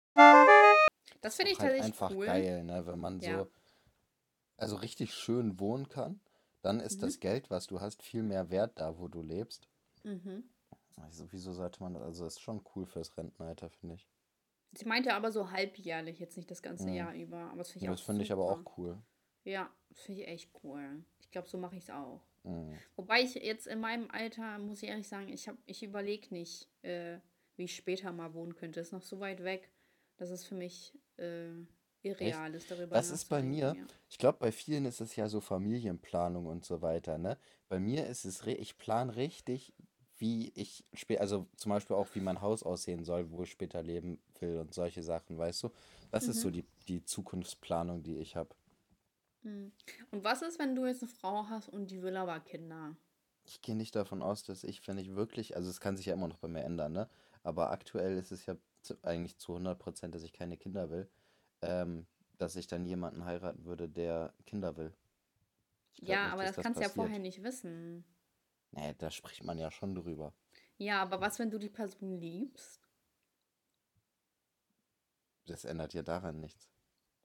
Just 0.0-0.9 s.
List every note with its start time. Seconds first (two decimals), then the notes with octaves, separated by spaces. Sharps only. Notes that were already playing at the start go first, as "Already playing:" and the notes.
0.18 D4 F5
0.33 C5
0.47 G#4 D5
0.62 D#5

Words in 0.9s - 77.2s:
Das finde ich halt tatsächlich einfach cool. geil, ne? Wenn man Ja. so, also richtig schön wohnen kann, dann ist Mhm. das Geld, was du hast, viel mehr wert da, wo du lebst. Mhm. Also, wieso sollte man das? Also, das ist schon cool fürs Rentenalter, finde ich. Sie meinte aber so halbjährlich, jetzt nicht das ganze Jahr über. Aber das finde ich Ja, das finde ich aber auch cool. Ja, das finde ich echt cool. Ich glaube, so mache ich es auch. Mhm. Wobei ich jetzt in meinem Alter, muss ich ehrlich sagen, ich, hab- ich überlege nicht, äh, wie ich später mal wohnen könnte. Ist noch so weit weg, dass es für mich äh, Echt? irreal ist, darüber Das ist bei mir. Ja. ich glaube, bei vielen ist es ja so Familienplanung und so weiter, ne? Bei mir ist es, re- ich plane richtig, wie ich später, also zum Beispiel auch, wie mein Haus aussehen soll, wo ich später leben will und solche Sachen, weißt du? Das ist so die, die Zukunftsplanung, die ich habe. Und was ist, wenn du jetzt eine Frau hast und die will aber Kinder? Ich gehe nicht davon aus, dass ich, wenn ich wirklich, also es kann sich ja immer noch bei mir ändern, ne? Aber aktuell ist es ja eigentlich zu 100 Prozent, dass ich keine Kinder will, ähm, dass ich dann jemanden heiraten würde, der Kinder will. Ja, nicht, aber das das kannst du ja vorher nicht wissen. Nee, da spricht man ja schon drüber. Ja, aber was, wenn du die Person liebst? Das ändert ja daran nichts.